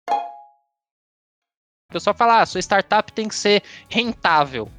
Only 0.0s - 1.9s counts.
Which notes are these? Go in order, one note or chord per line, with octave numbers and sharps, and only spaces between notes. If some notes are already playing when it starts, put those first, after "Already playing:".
F5 G#5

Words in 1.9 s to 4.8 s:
O pessoal fala, ah, sua startup tem que ser rentável.